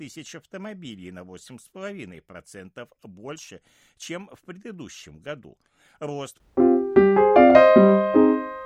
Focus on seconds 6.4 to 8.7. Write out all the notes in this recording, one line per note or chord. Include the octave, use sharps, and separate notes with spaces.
C4 F4 G4
G3 G4
G#4 C5
C4 F4 D5 F5
F5
C5 D#5
G3
C4 D#4 G#4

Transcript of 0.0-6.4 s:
тысяч автомобилей на 8,5% больше, чем в предыдущем году. Рост